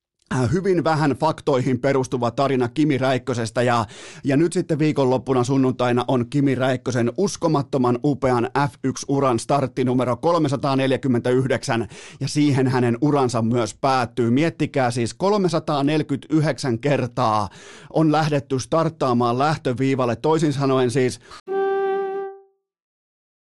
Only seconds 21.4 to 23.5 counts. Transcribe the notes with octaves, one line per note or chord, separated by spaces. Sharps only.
G4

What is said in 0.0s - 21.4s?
hyvin vähän faktoihin perustuva tarina Kimi Räikkösestä ja, ja nyt sitten viikonloppuna sunnuntaina on Kimi Räikkösen uskomattoman upean F1-uran startti numero 349 ja siihen hänen uransa myös päättyy. Miettikää siis 349 kertaa on lähdetty starttaamaan lähtöviivalle, toisin sanoen siis